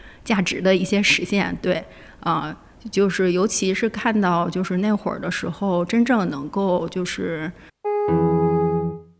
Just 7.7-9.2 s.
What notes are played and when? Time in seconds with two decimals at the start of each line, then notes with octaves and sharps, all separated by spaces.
7.85 G#4
8.08 F2 E3